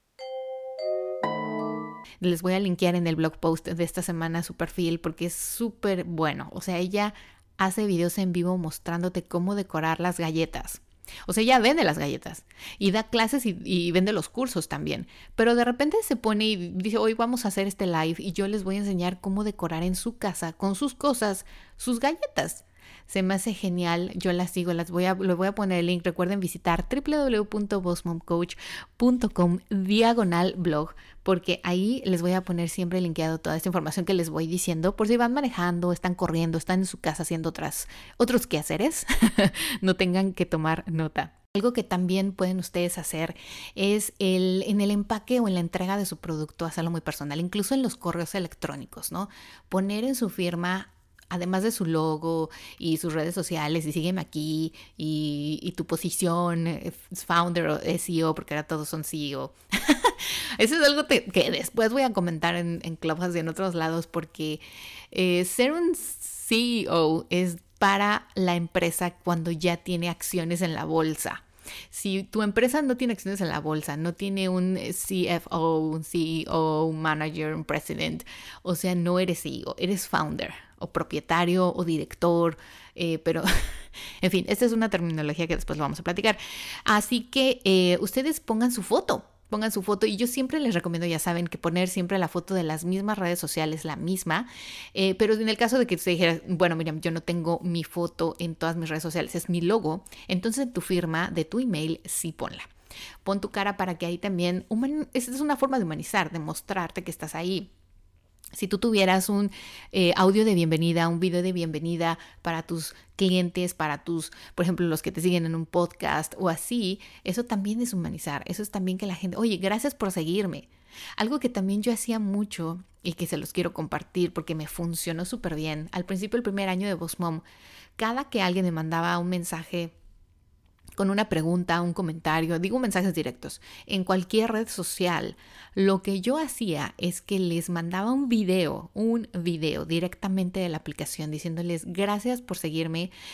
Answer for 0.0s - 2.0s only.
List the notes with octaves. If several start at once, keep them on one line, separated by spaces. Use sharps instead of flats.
C5 G5
F#4 C5 D#5
D#3 A3 B5
D6